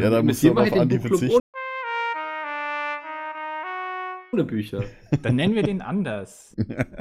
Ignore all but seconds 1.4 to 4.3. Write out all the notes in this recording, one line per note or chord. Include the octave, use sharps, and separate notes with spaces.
C5
A#4
D#4
D4
D#4
D#4
F#4